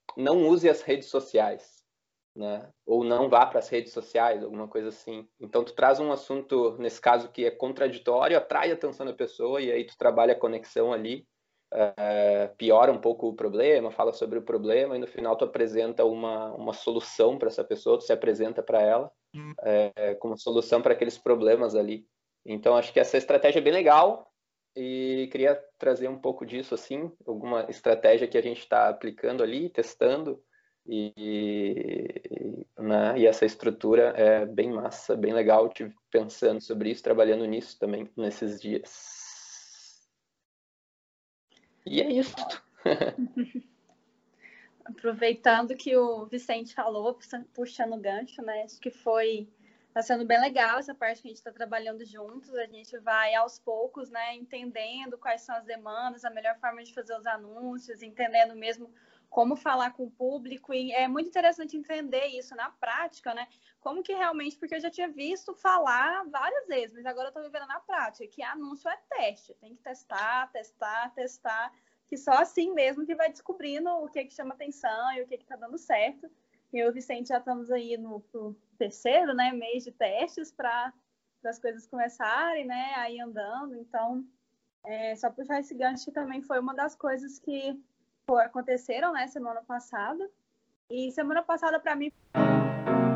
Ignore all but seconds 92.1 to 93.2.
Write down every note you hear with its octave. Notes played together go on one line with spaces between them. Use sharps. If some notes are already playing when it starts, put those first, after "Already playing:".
C3 D#3 G#3 C#4
C3 F#3 A#3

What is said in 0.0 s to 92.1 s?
não use as redes sociais né? Ou não vá para as redes sociais, alguma coisa assim. Então tu traz um assunto nesse caso que é contraditório, atrai a atenção da pessoa e aí tu trabalha a conexão ali, é, piora um pouco o problema, fala sobre o problema e no final tu apresenta uma, uma solução para essa pessoa, tu se apresenta para ela é, como solução para aqueles problemas ali. Então acho que essa estratégia é bem legal e queria trazer um pouco disso assim, alguma estratégia que a gente está aplicando ali, testando e, né, e essa estrutura é bem massa, bem legal. Estive pensando sobre isso, trabalhando nisso também nesses dias. E é isso. Aproveitando que o Vicente falou, puxando o gancho, né? Acho que foi Está sendo bem legal essa parte que a gente está trabalhando juntos. A gente vai aos poucos, né, entendendo quais são as demandas, a melhor forma de fazer os anúncios, entendendo mesmo como falar com o público e é muito interessante entender isso na prática, né? Como que realmente, porque eu já tinha visto falar várias vezes, mas agora eu estou vivendo na prática, que anúncio é teste, tem que testar, testar, testar, que só assim mesmo que vai descobrindo o que que chama atenção e o que que tá dando certo. Eu e o Vicente já estamos aí no terceiro, né, mês de testes para as coisas começarem, né, aí andando. Então, é, só puxar esse gancho também foi uma das coisas que aconteceram, né, semana passada. E semana passada, para mim,